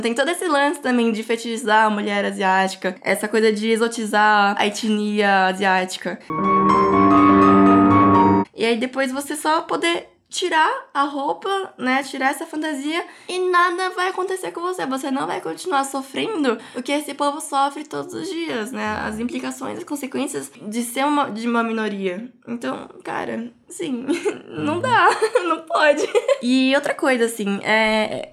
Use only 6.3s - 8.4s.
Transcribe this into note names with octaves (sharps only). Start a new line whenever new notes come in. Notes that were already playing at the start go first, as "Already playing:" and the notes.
Already playing: D#3 C#6
G3
C#6
D#3
C6
G3
G2 C#6
G2 D#6
C#6
G3
D#6
G2
A#3 D#6
G#2
C#6
G3
A#5
D#3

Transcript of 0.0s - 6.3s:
tem todo esse lance também de fetichizar a mulher asiática, essa coisa de exotizar a etnia asiática.